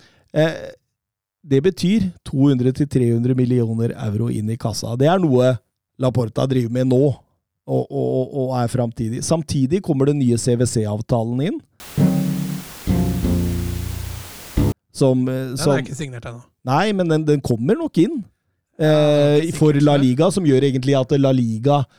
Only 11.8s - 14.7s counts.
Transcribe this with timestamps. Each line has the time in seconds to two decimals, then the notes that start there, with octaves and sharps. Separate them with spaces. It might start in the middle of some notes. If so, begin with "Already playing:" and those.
11.97 D3 D#3 F#3 C4
12.87 B1 F#2 F3
13.23 A#1 F2
14.57 G1 C#2 G#2 D4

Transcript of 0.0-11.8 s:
Eh, det betyr 200-300 millioner euro inn i kassa. Det er noe Laporta driver med nå, og, og, og er framtidig. Samtidig kommer den nye CWC-avtalen inn,